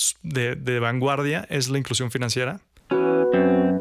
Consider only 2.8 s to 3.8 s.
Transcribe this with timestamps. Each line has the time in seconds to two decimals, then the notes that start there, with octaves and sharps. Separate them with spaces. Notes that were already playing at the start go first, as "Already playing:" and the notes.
2.91 E3 B3 C#4 F#4
3.33 F#2 C4